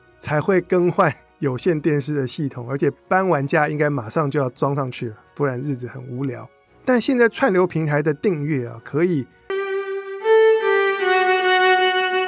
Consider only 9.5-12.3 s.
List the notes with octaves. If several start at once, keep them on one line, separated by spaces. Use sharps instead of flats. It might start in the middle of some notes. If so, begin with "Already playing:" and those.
Already playing: G4
A4
G4
F#4
F#4
F#4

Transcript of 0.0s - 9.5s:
才会更换有线电视的系统，而且搬完家应该马上就要装上去了，不然日子很无聊。但现在串流平台的订阅啊，可以